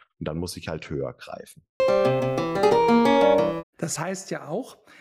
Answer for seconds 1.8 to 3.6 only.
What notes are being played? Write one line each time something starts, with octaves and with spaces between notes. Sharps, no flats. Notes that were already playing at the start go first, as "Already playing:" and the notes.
Already playing: C5
G3
C3
C3
E3
G3
G#4
E3 A#4
A#3
C#4
G2
E3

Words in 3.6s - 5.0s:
Das heißt ja auch,